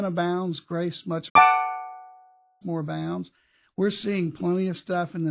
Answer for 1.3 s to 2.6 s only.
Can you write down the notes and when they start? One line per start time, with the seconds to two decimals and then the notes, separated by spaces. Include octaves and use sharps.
1.35 F#5 A5 D6